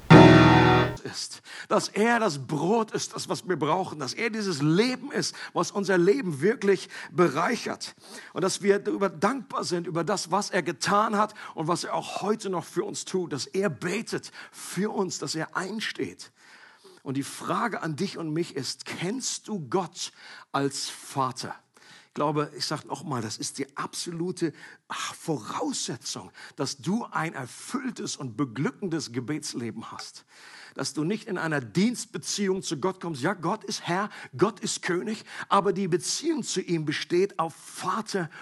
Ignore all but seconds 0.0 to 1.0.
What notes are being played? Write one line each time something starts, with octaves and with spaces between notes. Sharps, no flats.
E2 B2 D#3 F#3 E4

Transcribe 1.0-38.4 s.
ist. Dass er das Brot ist, das, was wir brauchen. Dass er dieses Leben ist, was unser Leben wirklich bereichert. Und dass wir darüber dankbar sind, über das, was er getan hat und was er auch heute noch für uns tut. Dass er betet für uns, dass er einsteht. Und die Frage an dich und mich ist, kennst du Gott als Vater? Ich glaube, ich sage nochmal, das ist die absolute Voraussetzung, dass du ein erfülltes und beglückendes Gebetsleben hast. Dass du nicht in einer Dienstbeziehung zu Gott kommst. Ja, Gott ist Herr, Gott ist König, aber die Beziehung zu ihm besteht auf Vater